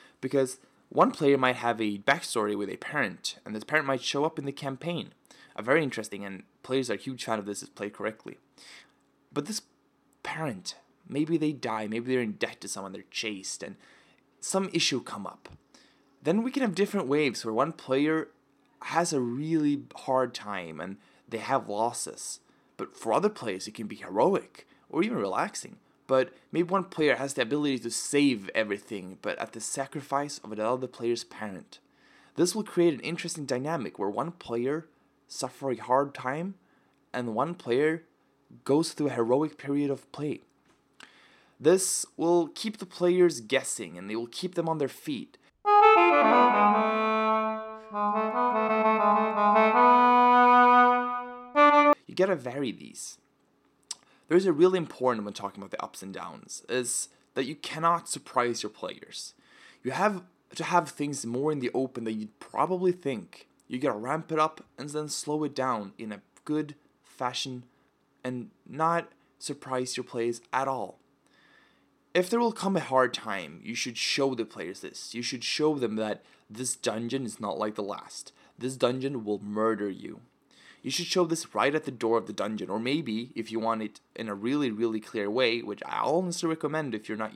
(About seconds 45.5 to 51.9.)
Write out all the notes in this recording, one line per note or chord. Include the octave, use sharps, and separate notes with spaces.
G#4
A4
F4
D4
A3
B3
G#3
A3
G#3
A3
B3
A3
A3
A3
G#3
A3
G#3
A3
B3
D4
D4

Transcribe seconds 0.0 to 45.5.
Because one player might have a backstory with a parent, and this parent might show up in the campaign. A very interesting, and players are a huge fan of this if played correctly. But this parent, maybe they die, maybe they're in debt to someone, they're chased, and some issue come up. Then we can have different waves where one player has a really hard time and they have losses. But for other players, it can be heroic or even relaxing. But maybe one player has the ability to save everything, but at the sacrifice of another player's parent. This will create an interesting dynamic where one player suffers a hard time and one player goes through a heroic period of play. This will keep the players guessing and they will keep them on their feet.